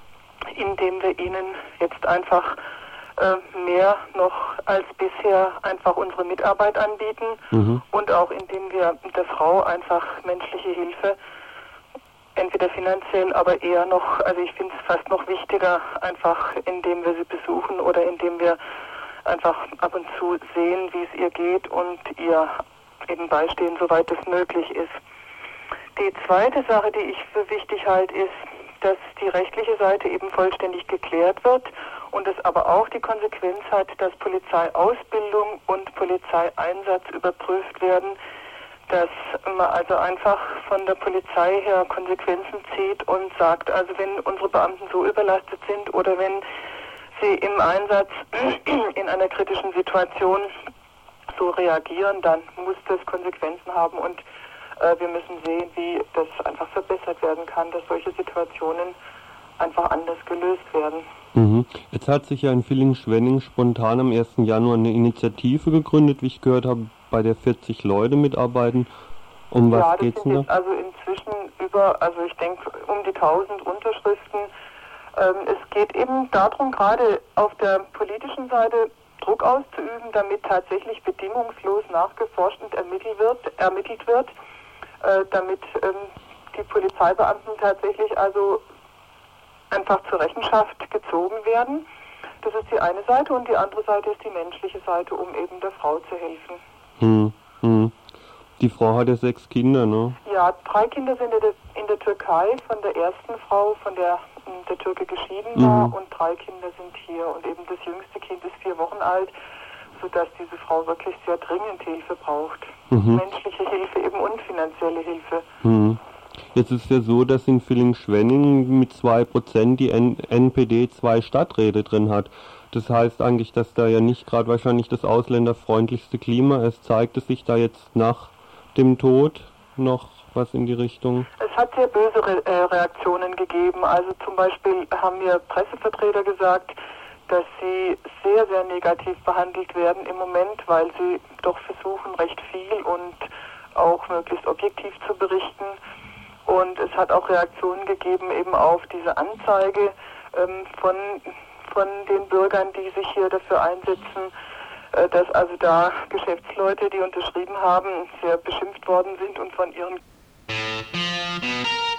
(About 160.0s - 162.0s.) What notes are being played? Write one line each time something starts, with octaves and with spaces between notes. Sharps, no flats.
A2
F3
B2
A#4 A#5